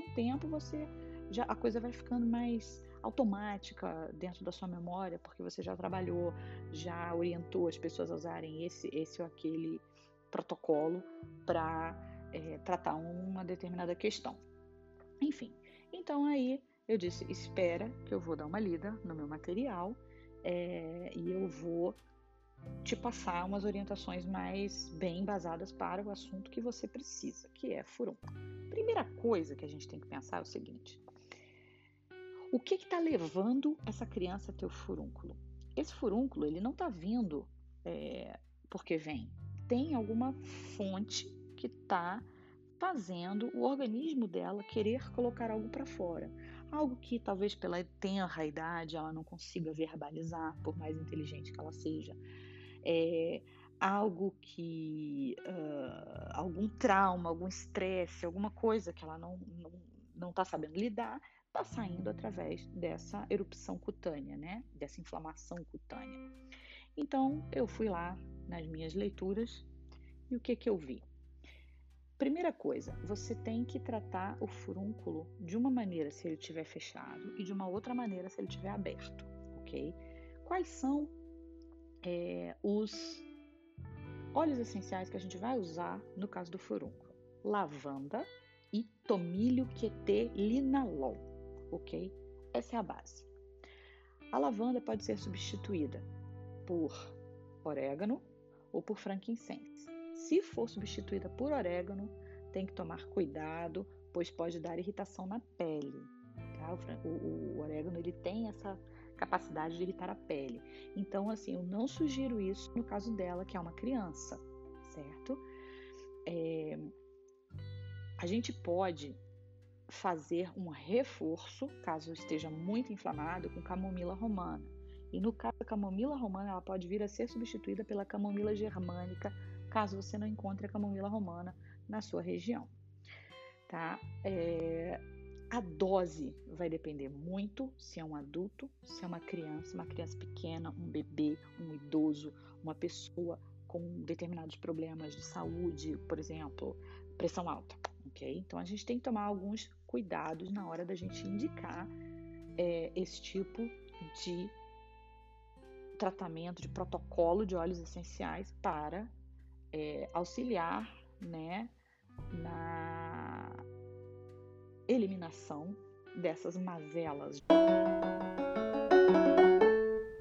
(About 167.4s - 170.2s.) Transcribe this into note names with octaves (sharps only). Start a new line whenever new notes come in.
F#3 E4
F#3
F#3
F#3
F#3
C#4
A3
C#4
C#4 F#4
F#3
E4
C#4
F#4
F#3
A3 A4